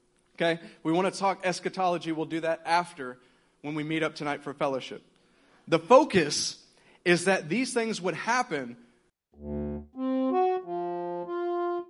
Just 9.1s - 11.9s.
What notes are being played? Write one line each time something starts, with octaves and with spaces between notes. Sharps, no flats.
D2
C4
F#4
F3
F4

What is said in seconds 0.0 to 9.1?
Okay? We want to talk eschatology. We'll do that after when we meet up tonight for fellowship. The focus is that these things would happen